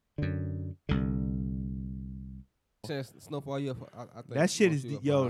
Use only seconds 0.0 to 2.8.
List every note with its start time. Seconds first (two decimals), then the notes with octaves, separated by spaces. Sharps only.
0.18 F#2 D3
0.89 C2 D3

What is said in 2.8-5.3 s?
If you just said Snowfall, yeah, I, I think That shit is the, yo.